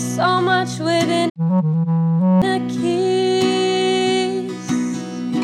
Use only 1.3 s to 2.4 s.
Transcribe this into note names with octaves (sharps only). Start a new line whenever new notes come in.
E3
F#3
D#3
E3
E3
F#3